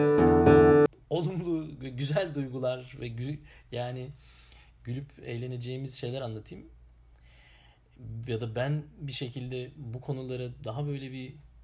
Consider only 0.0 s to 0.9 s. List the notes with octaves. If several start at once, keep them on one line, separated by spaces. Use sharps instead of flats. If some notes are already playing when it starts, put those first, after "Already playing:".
Already playing: D3 B4
E2
D3